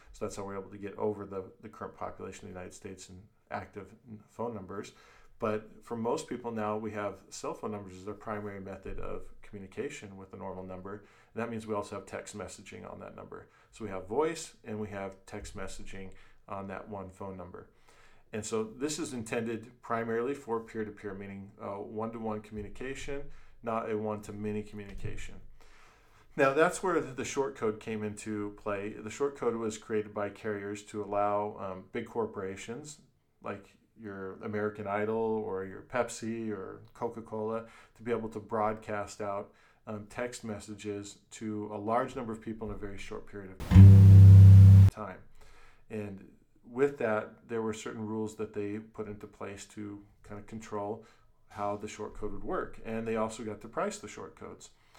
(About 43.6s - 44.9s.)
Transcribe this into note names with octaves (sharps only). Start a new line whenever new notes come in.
G2 E3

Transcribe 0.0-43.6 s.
So that's how we're able to get over the, the current population of the United States in active phone numbers. But for most people now, we have cell phone numbers as their primary method of communication with a normal number. And that means we also have text messaging on that number. So we have voice and we have text messaging on that one phone number. And so this is intended primarily for peer to peer, meaning one to one communication, not a one to many communication. Now that's where the short code came into play. The short code was created by carriers to allow um, big corporations like your American Idol or your Pepsi or Coca Cola to be able to broadcast out um, text messages to a large number of people in a very short period of